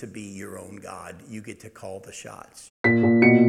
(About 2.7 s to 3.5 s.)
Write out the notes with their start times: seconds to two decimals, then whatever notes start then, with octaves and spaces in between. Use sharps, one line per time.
2.84 A#2 B6
3.03 A#2
3.22 B2 C#7